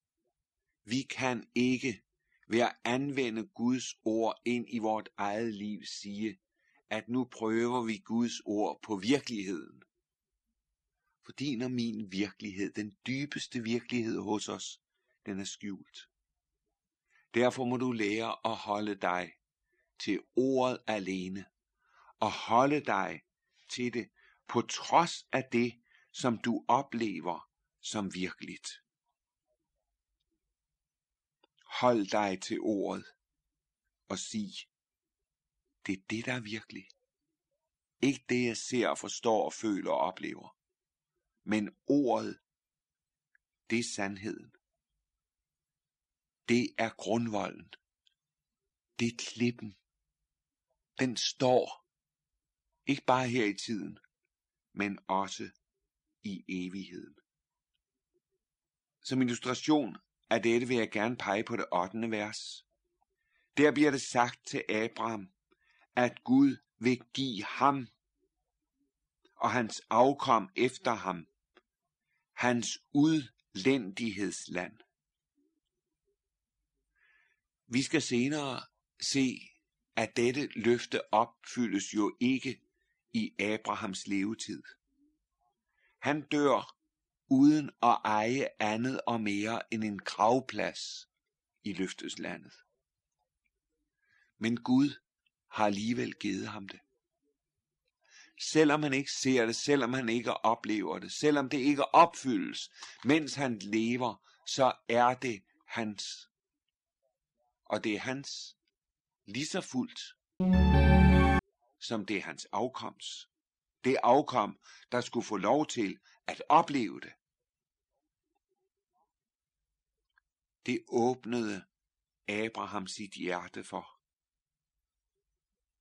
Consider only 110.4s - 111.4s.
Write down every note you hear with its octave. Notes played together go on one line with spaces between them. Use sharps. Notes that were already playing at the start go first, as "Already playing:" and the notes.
Already playing: F#3
D2 A5
C#3 G5
D2 A5
F#3 C#6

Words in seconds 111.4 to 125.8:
som det er hans afkomst. det afkom, der skulle få lov til at opleve det. Det åbnede Abraham sit hjerte for.